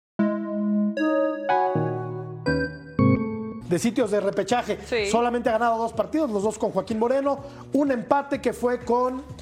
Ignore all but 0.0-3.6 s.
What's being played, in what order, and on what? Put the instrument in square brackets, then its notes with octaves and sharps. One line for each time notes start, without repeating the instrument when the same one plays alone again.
[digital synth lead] G#3 [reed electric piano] E4
[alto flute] D#4 [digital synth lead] C#5
[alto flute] F#4 [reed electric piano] F#5 G#5 B5
[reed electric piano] A#2 D#3
[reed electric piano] D#2 C#4 B4 [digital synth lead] G6
[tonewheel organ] G#2 C3 G#3 A#3 C4 C#6
A3